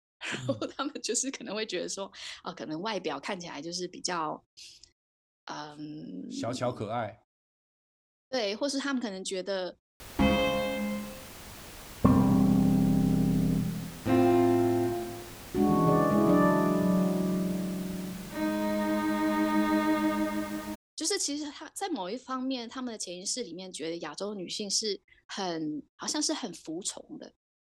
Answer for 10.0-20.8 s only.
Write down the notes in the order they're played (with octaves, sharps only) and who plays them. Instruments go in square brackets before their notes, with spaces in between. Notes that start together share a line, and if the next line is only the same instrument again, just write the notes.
[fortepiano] C#3 [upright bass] G#3 [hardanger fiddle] C5
[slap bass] E1 G3 C4
[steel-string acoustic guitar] A2 C4 F4
[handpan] G#3 D4 F#4
E3 G#3 C#4
C#3 G#4 D5
G#3 E4 G#4
F#3 D4 D5
F#3
[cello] G#3 D#4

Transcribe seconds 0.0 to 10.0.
然后他们就是可能会觉得说，啊、呃，可能外表看起来就是比较，嗯，小巧可爱，对，或是他们可能觉得。